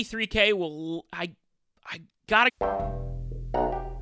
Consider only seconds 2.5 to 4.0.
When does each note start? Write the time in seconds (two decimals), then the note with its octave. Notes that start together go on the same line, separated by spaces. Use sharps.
2.61 G2 G#3 E5 G5
2.80 E1
3.54 B1 F#5 A#5
3.72 G4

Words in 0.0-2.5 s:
3K will I I gotta